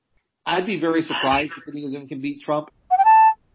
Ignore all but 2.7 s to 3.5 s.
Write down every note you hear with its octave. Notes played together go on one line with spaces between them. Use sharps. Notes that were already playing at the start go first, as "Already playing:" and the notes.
F#5
G5
A5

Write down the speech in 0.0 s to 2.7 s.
I'd be very surprised if any of them can beat Trump.